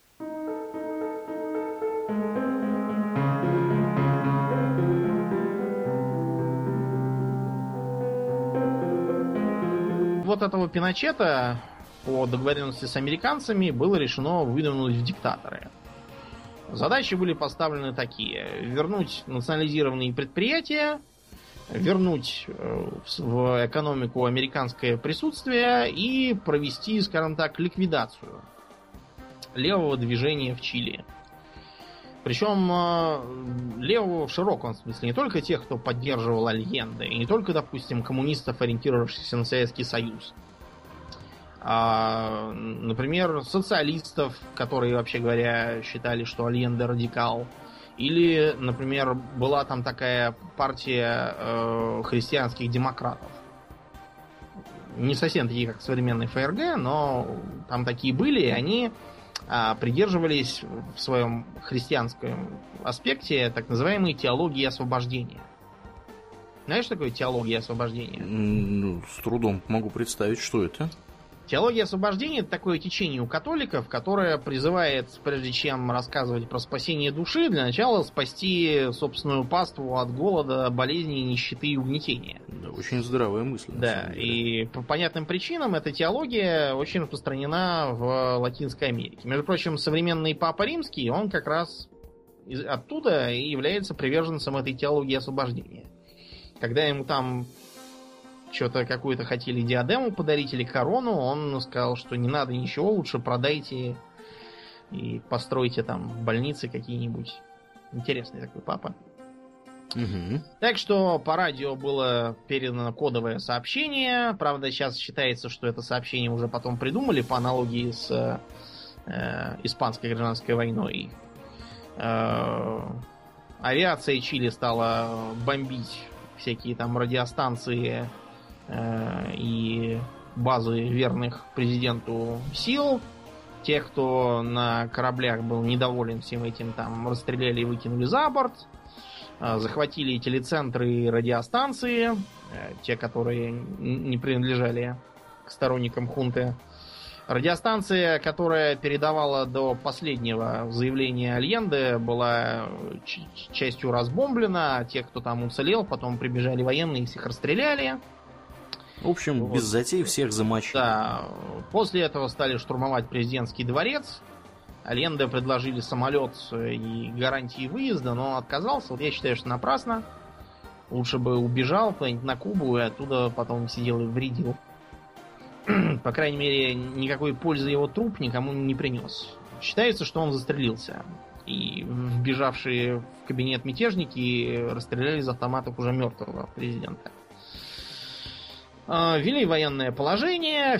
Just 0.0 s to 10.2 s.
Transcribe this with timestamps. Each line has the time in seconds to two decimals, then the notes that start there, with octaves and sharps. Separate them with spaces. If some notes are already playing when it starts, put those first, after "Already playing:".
0.20 D#4
0.47 A4
0.74 D#4
1.01 A4
1.28 D#4
1.55 A4
1.82 A4
2.09 G#3
2.36 C4
2.62 G#3
2.89 G#3
3.16 C#3
3.43 F3
3.70 G#3
3.97 C#3
4.24 C#3
4.51 C4
4.78 F3
5.04 G#3
5.31 G3
5.58 B3
5.85 C3
6.12 E3
6.39 C3
6.67 G3
6.93 C3
7.20 G3
7.47 C3
7.74 B3
8.01 B3
8.27 C3
8.55 C4
8.81 F3
9.08 C4
9.35 G#3
9.62 F3
9.89 F3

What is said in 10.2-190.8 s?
вот этого Пиночета по договоренности с американцами было решено выдвинуть в диктаторы. Задачи были поставлены такие. Вернуть национализированные предприятия, вернуть э, в экономику американское присутствие и провести, скажем так, ликвидацию левого движения в Чили. Причем э, левого в широком смысле, не только тех, кто поддерживал Альенде, и не только, допустим, коммунистов, ориентировавшихся на Советский Союз, а, например, социалистов, которые, вообще говоря, считали, что Альенде радикал, или, например, была там такая партия э, христианских демократов. Не совсем такие, как современный ФРГ, но там такие были, и они э, придерживались в своем христианском аспекте так называемой теологии освобождения. Знаешь, такое теология освобождения? Ну, с трудом могу представить, что это. Теология освобождения это такое течение у католиков, которое призывает, прежде чем рассказывать про спасение души, для начала спасти собственную паству от голода, болезней, нищеты и угнетения. Да, очень здравая мысль. Да, и по понятным причинам эта теология очень распространена в Латинской Америке. Между прочим, современный Папа Римский, он как раз оттуда и является приверженцем этой теологии освобождения. Когда ему там что-то какую-то хотели диадему подарить или корону, он сказал, что не надо ничего, лучше продайте и постройте там больницы какие-нибудь. Интересный такой папа. Угу. Так что по радио было передано кодовое сообщение. Правда, сейчас считается, что это сообщение уже потом придумали по аналогии с э, испанской гражданской войной. Э, авиация Чили стала бомбить всякие там радиостанции э, и базы верных президенту сил. Тех, кто на кораблях был недоволен всем этим, там расстреляли и выкинули за борт. Э, захватили телецентры и радиостанции, э, те, которые не принадлежали к сторонникам хунты. Радиостанция, которая передавала до последнего заявления Альенде, была частью разбомблена. Те, кто там уцелел, потом прибежали военные и всех расстреляли. В общем, вот. без затей всех замочили. Да. После этого стали штурмовать президентский дворец. Аленде предложили самолет и гарантии выезда, но он отказался. Вот я считаю, что напрасно. Лучше бы убежал куда-нибудь на Кубу и оттуда потом сидел и вредил. По крайней мере, никакой пользы его труп никому не принес. Считается, что он застрелился. И вбежавшие в кабинет мятежники расстреляли из автоматов уже мертвого президента. А, ввели военное положение,